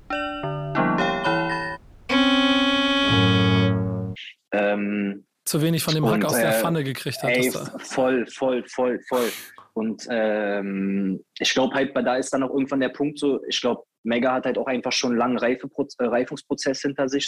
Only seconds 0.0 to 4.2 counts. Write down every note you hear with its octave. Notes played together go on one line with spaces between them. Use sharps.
D4 D5 F#7
D3
F3 G3 A#3 B3 D4 E4
G4 C#5 F5 G5
E3 E4 C#5 B5 G7
B5 A6 A#6
C4 C#4
F#2 A2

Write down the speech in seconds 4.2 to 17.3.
Ähm, Zu wenig von dem Hack aus der äh, Pfanne gekriegt hat. Ey, voll, voll, voll, voll. Und ähm, ich glaube halt, da ist dann auch irgendwann der Punkt so, ich glaube, Mega hat halt auch einfach schon einen langen Reifeproz äh, Reifungsprozess hinter sich.